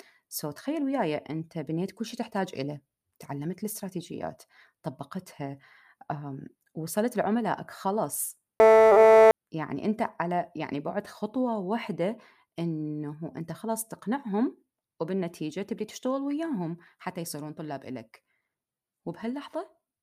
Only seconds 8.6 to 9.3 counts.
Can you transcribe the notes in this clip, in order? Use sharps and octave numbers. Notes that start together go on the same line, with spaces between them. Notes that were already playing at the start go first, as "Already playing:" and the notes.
Already playing: A3
G3
A3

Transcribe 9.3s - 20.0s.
يعني أنت على يعني بعد خطوة واحدة إنه أنت خلاص تقنعهم وبالنتيجة تبدي تشتغل وياهم حتى يصيرون طلاب إلك. وبهاللحظة